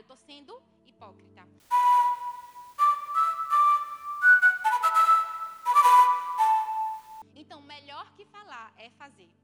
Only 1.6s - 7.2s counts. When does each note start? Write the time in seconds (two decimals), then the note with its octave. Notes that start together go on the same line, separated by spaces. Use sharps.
1.72 B5
2.79 D6
3.15 E6
3.51 D6
4.23 F#6
4.42 F#6
4.65 A5
4.71 B5
4.83 E6
4.95 E6
5.67 B5
5.75 D6
5.84 B5
6.39 A5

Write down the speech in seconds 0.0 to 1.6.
eu estou sendo hipócrita.